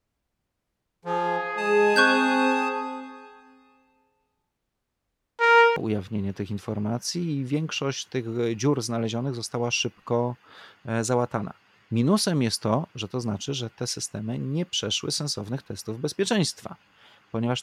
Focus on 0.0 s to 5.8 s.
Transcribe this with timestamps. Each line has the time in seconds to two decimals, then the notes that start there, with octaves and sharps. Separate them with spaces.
1.05 F3 G#4
1.57 G#3 A5 D#6
1.96 C4 C#6 F#6 G6
5.40 A#4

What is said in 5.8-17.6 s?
ujawnienie tych informacji i większość tych dziur znalezionych została szybko załatana. Minusem jest to, że to znaczy, że te systemy nie przeszły sensownych testów bezpieczeństwa ponieważ